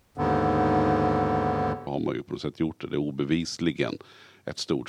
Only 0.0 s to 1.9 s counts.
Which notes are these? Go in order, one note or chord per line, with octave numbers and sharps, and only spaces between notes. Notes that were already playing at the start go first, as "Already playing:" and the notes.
D#2 G#2 D3 B3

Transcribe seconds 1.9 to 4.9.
har man ju på något sätt gjort det. Det är obevisligen ett stort